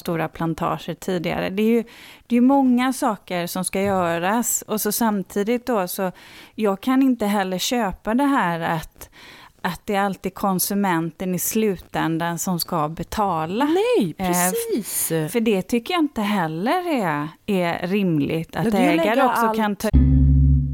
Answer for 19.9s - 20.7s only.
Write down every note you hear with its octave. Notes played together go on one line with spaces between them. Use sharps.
C#2 B3 C4